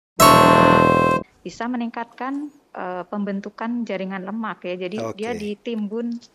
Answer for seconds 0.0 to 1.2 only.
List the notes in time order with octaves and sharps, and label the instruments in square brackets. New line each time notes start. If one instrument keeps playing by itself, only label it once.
[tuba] E1 [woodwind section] F3 F#3 D4 [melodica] C5 [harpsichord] C#5 E5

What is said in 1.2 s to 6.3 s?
bisa meningkatkan uh, pembentukan jaringan lemak ya jadi okay. dia ditimbun